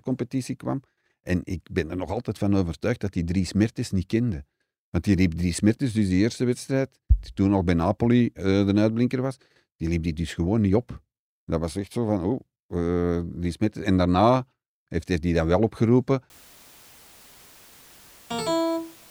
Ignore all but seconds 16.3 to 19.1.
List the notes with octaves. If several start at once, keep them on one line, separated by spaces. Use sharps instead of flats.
A#3
A4
E4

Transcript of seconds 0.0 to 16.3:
competitie kwam. En ik ben er nog altijd van overtuigd dat hij Dries Mertens niet kende. Want die liep Dries Mertens, dus die eerste wedstrijd, die toen nog bij Napoli eh, de uitblinker was, die liep die dus gewoon niet op. Dat was echt zo van, oh, eh Dries Mertens. En daarna heeft hij die dan wel opgeroepen.